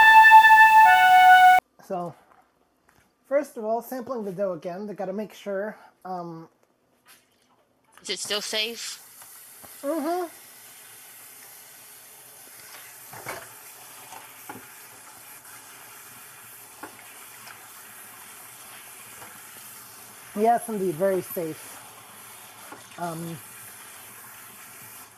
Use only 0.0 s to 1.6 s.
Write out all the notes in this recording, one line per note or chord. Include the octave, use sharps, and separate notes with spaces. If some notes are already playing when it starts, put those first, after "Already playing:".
Already playing: A5
F#5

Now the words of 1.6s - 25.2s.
So, first of all, sampling the dough again. They got to make sure. Um, Is it still safe? Mm-hmm. Yes, indeed, very safe. Um,